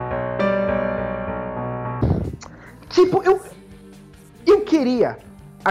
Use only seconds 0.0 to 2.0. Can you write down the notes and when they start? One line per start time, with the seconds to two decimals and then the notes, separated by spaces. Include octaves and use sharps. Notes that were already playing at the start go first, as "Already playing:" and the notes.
Already playing: B1 B2
0.11 B1
0.39 G3 D5
0.68 B1
0.98 B1
1.27 B1
1.56 B2
1.85 B2